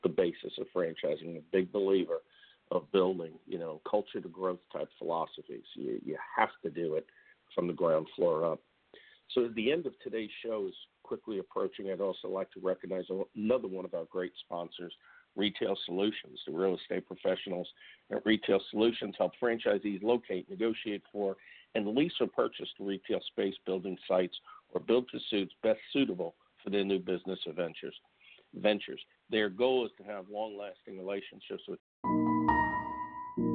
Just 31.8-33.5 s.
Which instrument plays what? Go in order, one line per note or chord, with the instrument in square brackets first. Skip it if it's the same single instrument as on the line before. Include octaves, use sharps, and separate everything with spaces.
[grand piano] B2 F#3 A#3 D#4 B5
B5
A#5
B5
A#2 F3 A#3 D#4